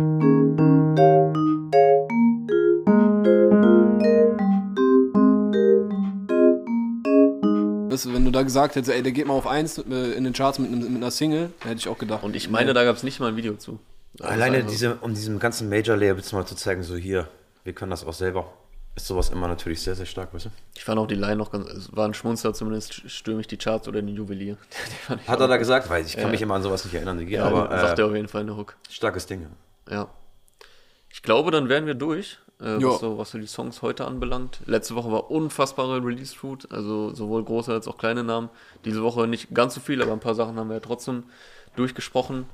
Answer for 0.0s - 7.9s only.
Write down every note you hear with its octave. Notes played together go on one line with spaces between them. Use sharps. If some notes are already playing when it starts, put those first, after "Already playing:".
Already playing: D#3
A#3 C#4 G#4
D#3 C#4
G4 C#5 F5
D#4
G#4 C#5 F5
A#3
F4 G#4
G#3 A#3
F4 G#4 C5
G#3
A#3 F4
A#4 D#5
G3
C4 G4
G#3 C4
G4 A#4
G3
C4 F4 G#4 D#5
A#3
C#4 G#4 D#5
G#3 D#4